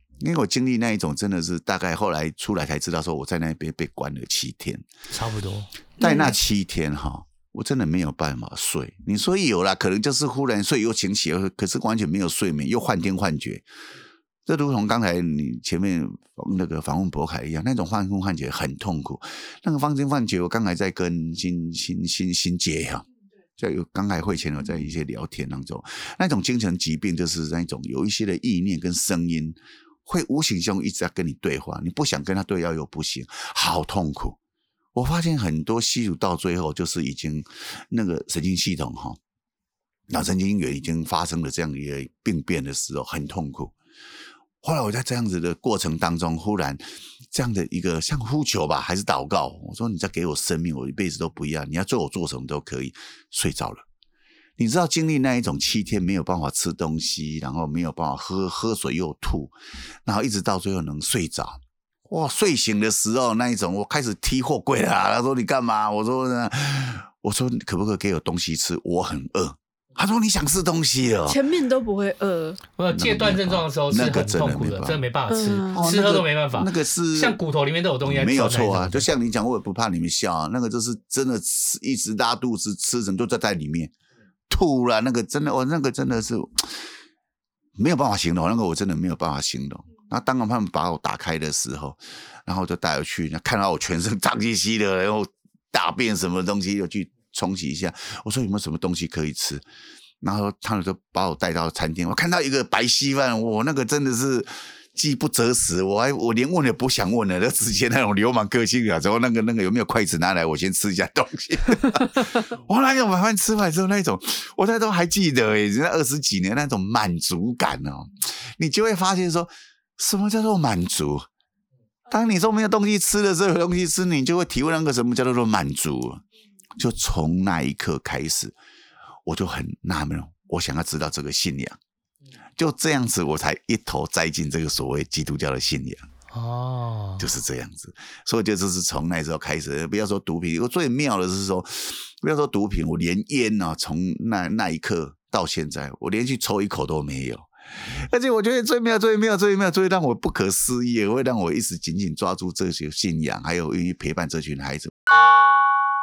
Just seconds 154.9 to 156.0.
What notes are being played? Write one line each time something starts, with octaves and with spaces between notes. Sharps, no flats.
G#5 C#6 F#6